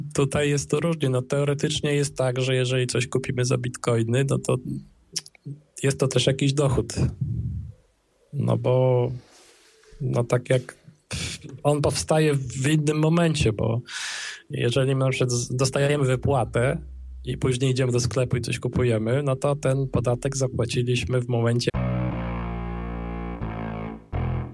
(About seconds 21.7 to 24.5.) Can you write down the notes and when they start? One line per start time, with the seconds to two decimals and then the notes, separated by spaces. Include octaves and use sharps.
21.75 B1
22.11 A#1
23.41 A1
24.13 E1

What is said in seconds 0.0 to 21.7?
tutaj jest to różnie. No teoretycznie jest tak, że jeżeli coś kupimy za bitcoiny, no to jest to też jakiś dochód. No bo no tak jak on powstaje w innym momencie, bo jeżeli na przykład dostajemy wypłatę, i później idziemy do sklepu i coś kupujemy, no to ten podatek zapłaciliśmy w momencie,